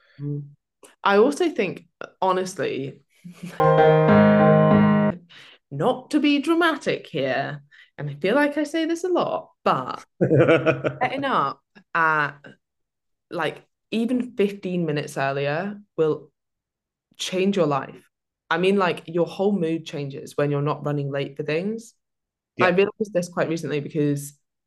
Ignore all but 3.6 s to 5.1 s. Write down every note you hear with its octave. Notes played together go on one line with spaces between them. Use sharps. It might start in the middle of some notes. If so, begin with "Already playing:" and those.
Already playing: D#3 C5
D#3
G#2
D#3
G#2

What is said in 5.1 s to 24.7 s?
not to be dramatic here, and I feel like I say this a lot, but getting up at like even 15 minutes earlier will change your life. I mean, like your whole mood changes when you're not running late for things. Yeah. I realized this quite recently because